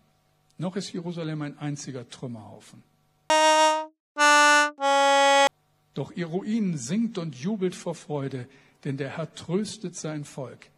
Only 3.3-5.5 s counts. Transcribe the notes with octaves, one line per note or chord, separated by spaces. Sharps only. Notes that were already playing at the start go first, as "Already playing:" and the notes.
Already playing: D#4
D4
C#4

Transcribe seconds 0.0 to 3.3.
Noch ist Jerusalem ein einziger Trümmerhaufen.